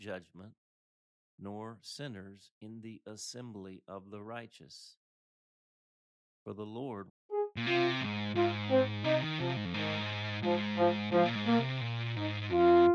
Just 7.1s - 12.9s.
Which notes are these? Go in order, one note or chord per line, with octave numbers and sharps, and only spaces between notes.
G#4
A#2
C3 F4
G#2
G#2 F4
C4
C3 D#4
D#3
C3 F3
G#2
F2
G#2 D#3
G#2 F3
F3
G#2 F3
A#2
G#2
A#2 A#3
C3
A#2
G#2 D#4
F2 F4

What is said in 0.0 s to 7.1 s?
judgment, nor sinners in the assembly of the righteous. For the Lord